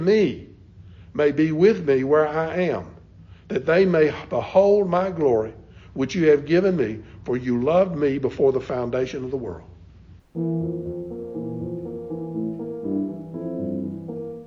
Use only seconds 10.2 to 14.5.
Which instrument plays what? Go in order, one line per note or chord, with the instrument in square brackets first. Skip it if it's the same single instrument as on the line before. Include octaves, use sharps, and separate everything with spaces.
[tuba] E3 [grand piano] A#3
[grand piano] F2
F2
A#3
[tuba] A#2 [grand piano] E3
[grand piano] F2
A#3
E3
[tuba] A2 [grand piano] E4
[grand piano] A#3
[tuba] G2 [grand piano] E4
[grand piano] E3
[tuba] F2 [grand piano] E4
[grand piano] G2
E3
A#3